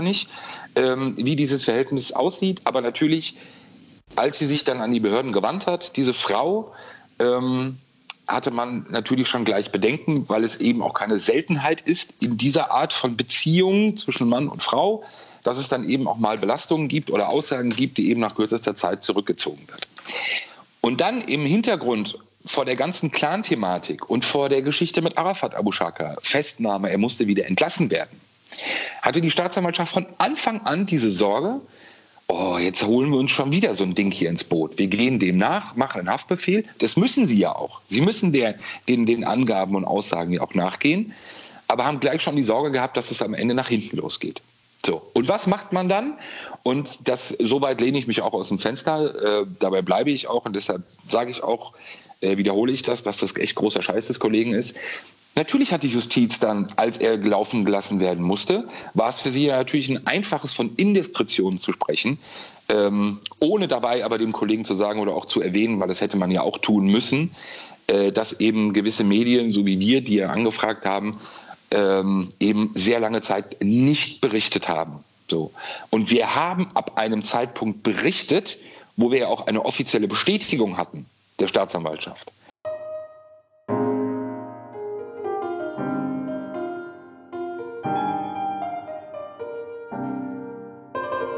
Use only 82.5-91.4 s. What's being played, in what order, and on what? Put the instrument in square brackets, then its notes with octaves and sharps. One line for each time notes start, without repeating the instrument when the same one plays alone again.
[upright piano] D#5
[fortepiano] A#2 G#3 C4 D#4
[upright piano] G#4
A#4
G#4
G4
F4
D#4
[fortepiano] D3 G3 C4
[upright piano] D#4
F4
F4
A#4
[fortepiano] D#3 G3 D4 [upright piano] G5
[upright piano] G#5
G5
G5
F5
D#5
D5
A#4
[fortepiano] C3 G3 A#3 D4
[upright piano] C5
D5
C5
A#4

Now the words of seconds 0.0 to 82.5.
nicht, ähm, wie dieses Verhältnis aussieht. Aber natürlich, als sie sich dann an die Behörden gewandt hat, diese Frau, ähm, hatte man natürlich schon gleich Bedenken, weil es eben auch keine Seltenheit ist in dieser Art von Beziehungen zwischen Mann und Frau, dass es dann eben auch mal Belastungen gibt oder Aussagen gibt, die eben nach kürzester Zeit zurückgezogen wird. Und dann im Hintergrund vor der ganzen Clan-Thematik und vor der Geschichte mit Arafat Abu Shaka, Festnahme, er musste wieder entlassen werden, hatte die Staatsanwaltschaft von Anfang an diese Sorge, oh, jetzt holen wir uns schon wieder so ein Ding hier ins Boot. Wir gehen dem nach, machen einen Haftbefehl. Das müssen sie ja auch. Sie müssen der, den, den Angaben und Aussagen ja auch nachgehen, aber haben gleich schon die Sorge gehabt, dass es am Ende nach hinten losgeht. So, und was macht man dann? Und das, soweit lehne ich mich auch aus dem Fenster. Äh, dabei bleibe ich auch und deshalb sage ich auch, äh, wiederhole ich das, dass das echt großer Scheiß des Kollegen ist. Natürlich hat die Justiz dann, als er gelaufen gelassen werden musste, war es für sie ja natürlich ein einfaches von Indiskretion zu sprechen, ähm, ohne dabei aber dem Kollegen zu sagen oder auch zu erwähnen, weil das hätte man ja auch tun müssen, äh, dass eben gewisse Medien, so wie wir, die ja angefragt haben, ähm, eben sehr lange Zeit nicht berichtet haben. So. Und wir haben ab einem Zeitpunkt berichtet, wo wir ja auch eine offizielle Bestätigung hatten der Staatsanwaltschaft.